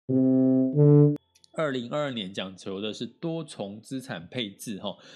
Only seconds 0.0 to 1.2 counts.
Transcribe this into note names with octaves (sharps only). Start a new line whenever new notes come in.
C3
D3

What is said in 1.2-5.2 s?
二零二二年讲求的是多重资产配置哈，